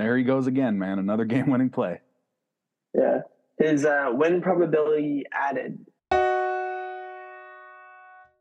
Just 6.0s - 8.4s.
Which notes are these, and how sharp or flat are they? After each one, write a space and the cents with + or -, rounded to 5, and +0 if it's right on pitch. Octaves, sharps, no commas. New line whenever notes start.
F#4 +0 D#5 -20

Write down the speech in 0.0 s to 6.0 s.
there he goes again, man, another game winning play. Yeah, his uh, win probability added.